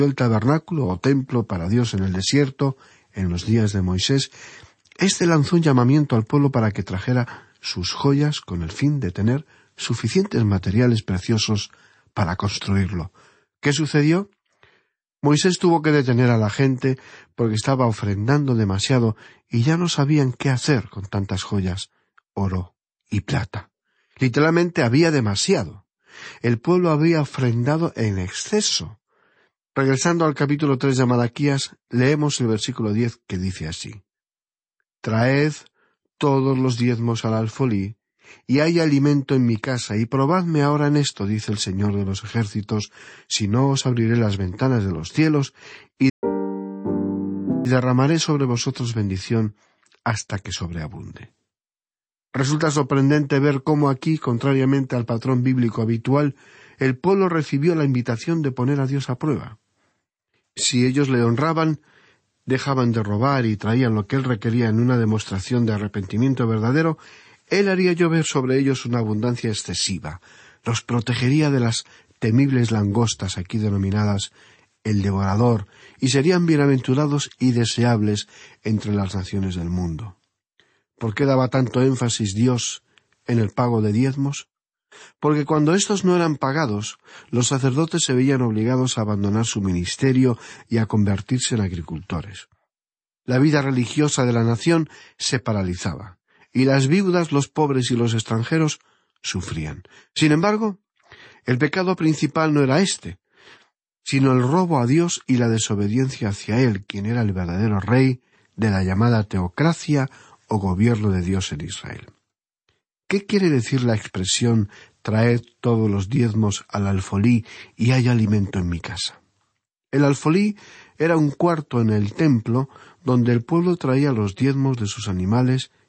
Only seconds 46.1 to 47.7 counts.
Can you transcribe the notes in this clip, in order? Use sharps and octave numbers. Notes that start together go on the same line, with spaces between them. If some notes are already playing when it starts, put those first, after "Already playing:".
G3 D4 G4 A#4
G2 F3 A#3 D4 G4
C3 E3